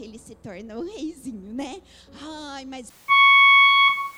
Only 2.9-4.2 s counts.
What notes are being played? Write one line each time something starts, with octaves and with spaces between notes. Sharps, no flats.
C#6